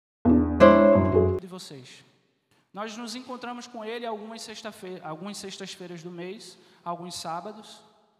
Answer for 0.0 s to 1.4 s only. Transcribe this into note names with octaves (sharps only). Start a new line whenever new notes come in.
E2 D4
G#3 D4 E4 C5 C#5
F#2 C#5
F#2 F#4 G#4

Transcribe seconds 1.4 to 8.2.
de vocês. Nós nos encontramos com ele algumas, sexta algumas sextas-feiras do mês, alguns sábados,